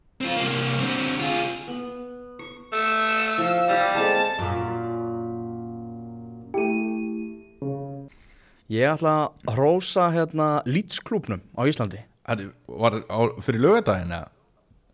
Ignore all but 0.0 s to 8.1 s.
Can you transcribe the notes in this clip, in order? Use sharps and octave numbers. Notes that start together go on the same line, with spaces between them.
C4 F4
C2 A#3
D3 C4
F4 G#4
B3
C#6
A3 E6
F3 F5
G3 G4 D6
G#3 C4 A4 A5
F#2 A#2
A3 E4 G4 D#7
C#3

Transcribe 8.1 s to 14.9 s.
Ég ætla að rósa hérna Lítsklúbnum á Íslandi Herri, var á, fyrir lögadaginn eða?